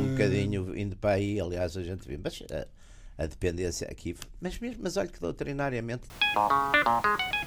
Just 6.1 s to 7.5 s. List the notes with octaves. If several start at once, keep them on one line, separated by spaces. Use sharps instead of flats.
G#5
G#2
C#3
D4
A#2
G#3
F#5
G#5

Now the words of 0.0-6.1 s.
um bocadinho indo para aí, aliás, a gente vê, mas a, a dependência aqui, mas mesmo, mas olha que doutrinariamente,